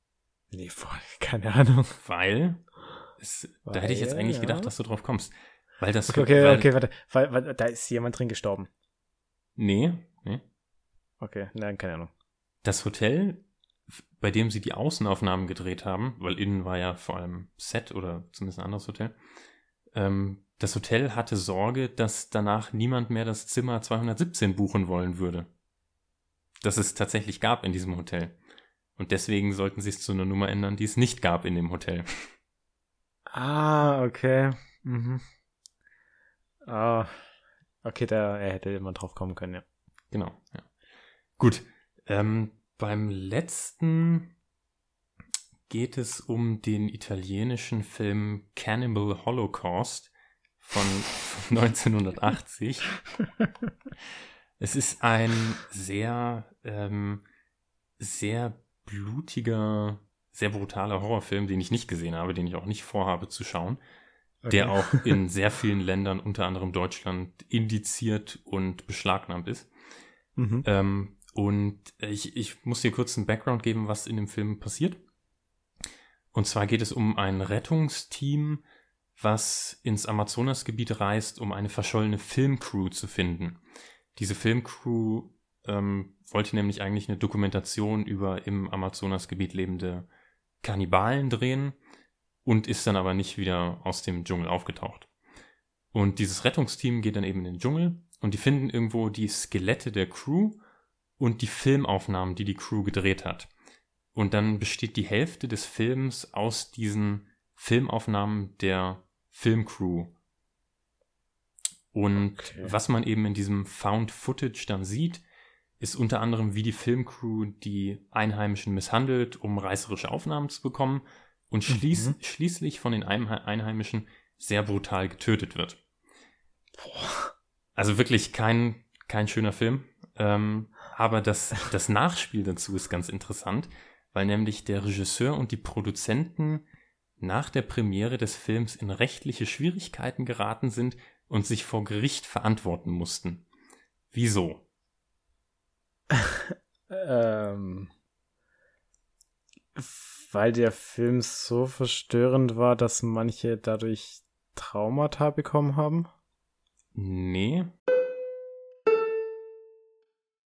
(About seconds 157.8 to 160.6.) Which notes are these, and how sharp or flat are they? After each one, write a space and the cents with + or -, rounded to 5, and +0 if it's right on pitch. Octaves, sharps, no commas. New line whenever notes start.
B4 +45
A4 +15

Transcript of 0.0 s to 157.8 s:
Nee, voll, keine Ahnung. Weil, es, weil, da hätte ich jetzt eigentlich ja. gedacht, dass du drauf kommst. Weil das. Okay, okay, weil, okay warte. Weil, weil da ist jemand drin gestorben. Nee, nee. Okay, nein, keine Ahnung. Das Hotel, bei dem sie die Außenaufnahmen gedreht haben, weil innen war ja vor allem Set oder zumindest ein anderes Hotel, ähm, das Hotel hatte Sorge, dass danach niemand mehr das Zimmer 217 buchen wollen würde. Das es tatsächlich gab in diesem Hotel. Und deswegen sollten sie es zu einer Nummer ändern, die es nicht gab in dem Hotel. Ah, okay. Mhm. Ah, okay, da er hätte immer drauf kommen können, ja. Genau, ja. Gut. Ähm, beim letzten geht es um den italienischen Film Cannibal Holocaust von 1980. es ist ein sehr, ähm, sehr blutiger, sehr brutaler Horrorfilm, den ich nicht gesehen habe, den ich auch nicht vorhabe zu schauen, okay. der auch in sehr vielen Ländern, unter anderem Deutschland, indiziert und beschlagnahmt ist. Mhm. Ähm, und ich, ich muss dir kurz einen Background geben, was in dem Film passiert. Und zwar geht es um ein Rettungsteam, was ins Amazonasgebiet reist, um eine verschollene Filmcrew zu finden. Diese Filmcrew ähm, wollte nämlich eigentlich eine Dokumentation über im Amazonasgebiet lebende Kannibalen drehen und ist dann aber nicht wieder aus dem Dschungel aufgetaucht. Und dieses Rettungsteam geht dann eben in den Dschungel und die finden irgendwo die Skelette der Crew und die Filmaufnahmen, die die Crew gedreht hat. Und dann besteht die Hälfte des Films aus diesen Filmaufnahmen der Filmcrew. Und okay. was man eben in diesem Found Footage dann sieht, ist unter anderem, wie die Filmcrew die Einheimischen misshandelt, um reißerische Aufnahmen zu bekommen und schließ mhm. schließlich von den Einheimischen sehr brutal getötet wird. Boah. Also wirklich kein, kein schöner Film. Ähm, aber das, das Nachspiel dazu ist ganz interessant, weil nämlich der Regisseur und die Produzenten nach der Premiere des Films in rechtliche Schwierigkeiten geraten sind und sich vor Gericht verantworten mussten. Wieso? ähm, weil der Film so verstörend war, dass manche dadurch Traumata bekommen haben? Nee,